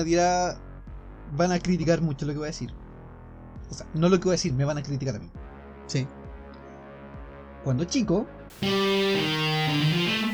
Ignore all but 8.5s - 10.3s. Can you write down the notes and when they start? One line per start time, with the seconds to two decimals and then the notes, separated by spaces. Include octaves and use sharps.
8.63 G3
9.15 D#3
9.68 D3
9.81 D#3
9.93 F3
10.06 A3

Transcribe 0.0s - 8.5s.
tirar. Van a criticar mucho lo que voy a decir. O sea, no lo que voy a decir, me van a criticar a mí. Sí, Cuando chico,